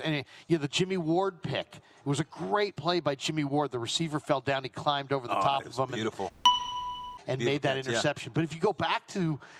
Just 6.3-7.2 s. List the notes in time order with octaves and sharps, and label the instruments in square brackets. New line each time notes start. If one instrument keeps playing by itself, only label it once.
[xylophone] B5